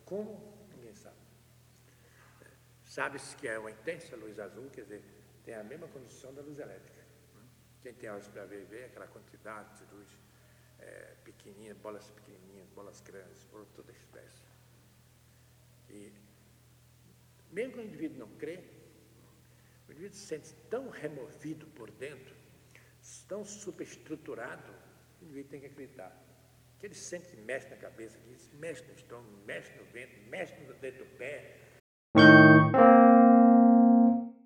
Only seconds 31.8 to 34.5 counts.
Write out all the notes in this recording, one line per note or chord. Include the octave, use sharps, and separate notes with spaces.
A2 D#3 C#6 G6
A#3 C4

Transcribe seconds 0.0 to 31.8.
Como? Ninguém sabe. Sabe-se que é uma intensa luz azul, quer dizer, tem a mesma condição da luz elétrica. Quem tem olhos para ver, vê aquela quantidade de luz é, pequenininha, bolas pequenininhas, bolas grandes, por toda espécie. E mesmo que o indivíduo não crê, o indivíduo se sente tão removido por dentro, tão superestruturado, o indivíduo tem que acreditar. Que ele sente que mexe na cabeça, que mexe no estômago, mexe no vento, mexe no dedo do pé,